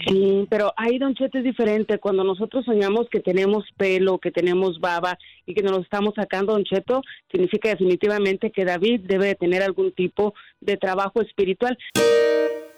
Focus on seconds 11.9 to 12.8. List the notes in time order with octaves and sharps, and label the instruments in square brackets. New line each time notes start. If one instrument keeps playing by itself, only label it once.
[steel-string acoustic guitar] D#4 A#4 D5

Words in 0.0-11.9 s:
Sí, pero ahí, Don Cheto, es diferente. Cuando nosotros soñamos que tenemos pelo, que tenemos baba y que nos lo estamos sacando, Don Cheto, significa definitivamente que David debe de tener algún tipo de trabajo espiritual.